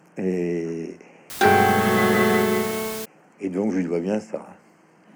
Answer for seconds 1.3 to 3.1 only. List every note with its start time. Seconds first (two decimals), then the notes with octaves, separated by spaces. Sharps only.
1.41 G2 B2 D#3 F#3 G#3 A3 F#4 G5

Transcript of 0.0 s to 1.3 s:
Et,